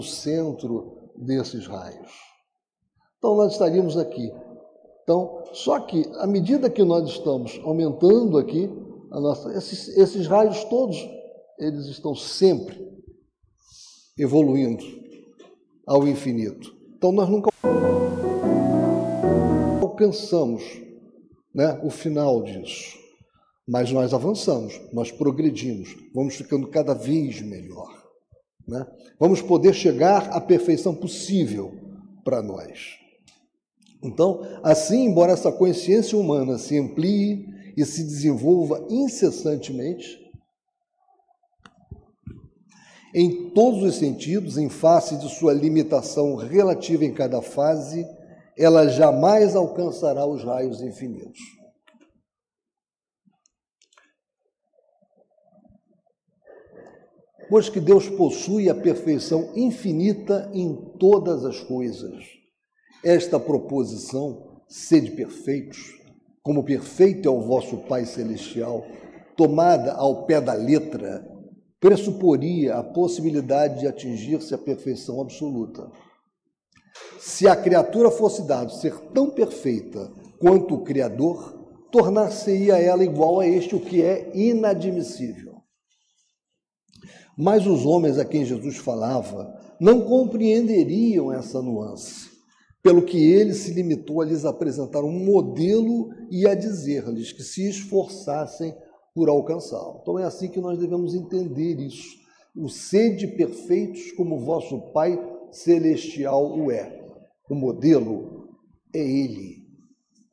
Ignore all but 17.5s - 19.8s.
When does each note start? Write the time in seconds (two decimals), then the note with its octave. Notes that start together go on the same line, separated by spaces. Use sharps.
17.64 F#2 E3 B3 B4
17.84 B4
18.23 F#4
18.43 B2 F#3 C#4 E4
18.72 D#4
18.83 E4
19.23 E2 B2 A#3 F#4
19.49 D#4